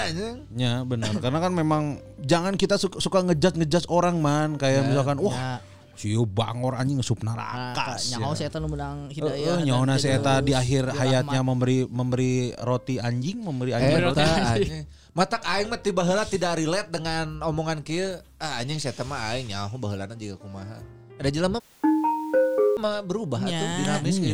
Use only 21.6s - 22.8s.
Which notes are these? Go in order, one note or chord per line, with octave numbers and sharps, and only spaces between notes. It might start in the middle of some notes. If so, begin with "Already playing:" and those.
D#4
A#5
C5
G#4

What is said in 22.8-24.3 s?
mah berubah Ya. atuh dinamis Iya,